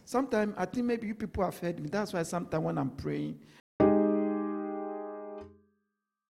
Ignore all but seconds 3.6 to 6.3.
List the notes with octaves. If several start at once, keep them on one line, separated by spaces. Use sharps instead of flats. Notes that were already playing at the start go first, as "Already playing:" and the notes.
G#3 D#4 G4 G#4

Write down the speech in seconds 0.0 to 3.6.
Sometimes I think maybe you people have heard me. That's why sometimes when I'm praying,